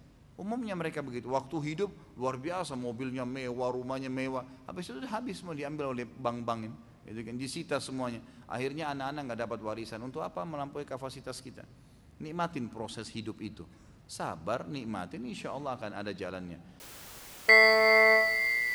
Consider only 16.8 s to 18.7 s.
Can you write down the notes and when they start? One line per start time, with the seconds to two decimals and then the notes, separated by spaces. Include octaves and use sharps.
17.49 A3 B6 C7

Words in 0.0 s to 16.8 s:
Umumnya mereka begitu. Waktu hidup luar biasa, mobilnya mewah, rumahnya mewah. Habis itu habis mau diambil oleh bank-bank ini. Itu kan disita semuanya. Akhirnya anak-anak nggak dapat warisan. Untuk apa? Melampaui kapasitas kita. Nikmatin proses hidup itu. Sabar, nikmatin, insya Allah akan ada jalannya.